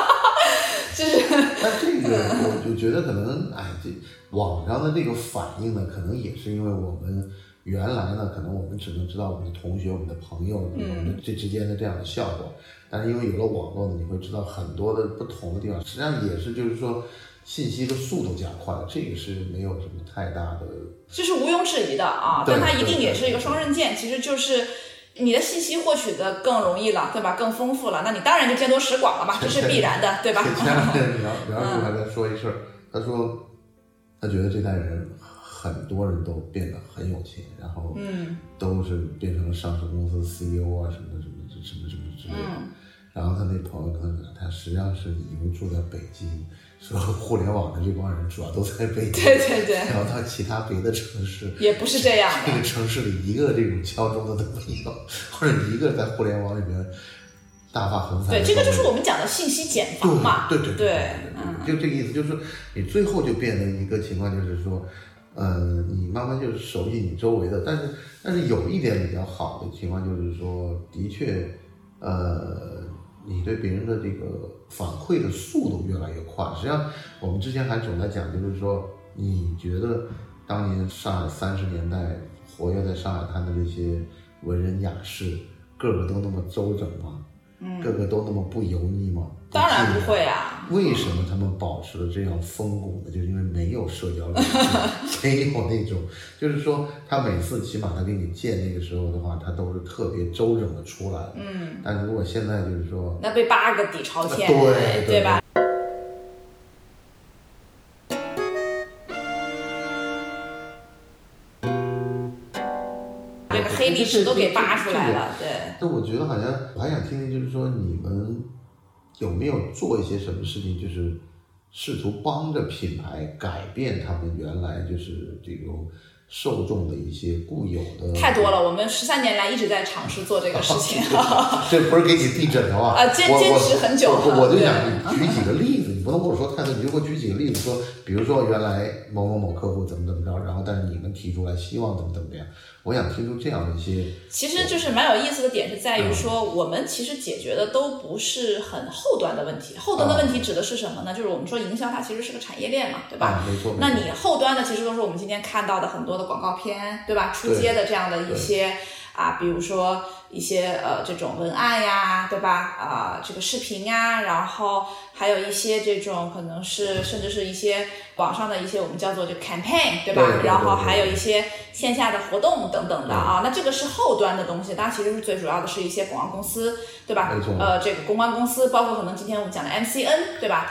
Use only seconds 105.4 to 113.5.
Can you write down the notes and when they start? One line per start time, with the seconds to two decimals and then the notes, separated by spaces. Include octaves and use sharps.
105.56 F#4 B4 C5 D5 D#5 F5
108.10 E3 C#4 D4
108.37 F#4 G#4
108.54 D#5
109.09 D#3 D4 F5
111.63 B2 F4 G4
112.54 G3 G#3 B3 D4 F#4 C5